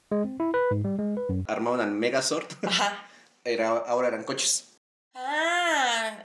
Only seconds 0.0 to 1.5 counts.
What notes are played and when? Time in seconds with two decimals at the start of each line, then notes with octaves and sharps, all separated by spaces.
0.12 G#3
0.24 C4
0.40 E4
0.54 B4
0.71 G#2
0.85 G3
0.99 G#3
1.17 B4
1.29 F#2